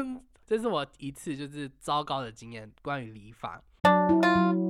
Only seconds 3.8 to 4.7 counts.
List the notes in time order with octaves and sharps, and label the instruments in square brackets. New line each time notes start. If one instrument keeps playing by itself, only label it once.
[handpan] F#3 [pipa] D4
[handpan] E4
[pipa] F4
[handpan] F#3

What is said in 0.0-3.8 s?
这是我一次就是糟糕的经验，关于理发。